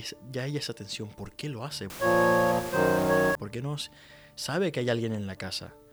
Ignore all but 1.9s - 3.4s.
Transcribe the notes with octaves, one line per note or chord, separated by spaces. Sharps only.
A#2 F3 C#5
F#2 D#3 F#3 C5
C#5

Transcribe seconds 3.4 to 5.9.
¿Por qué no sabe que hay alguien en la casa?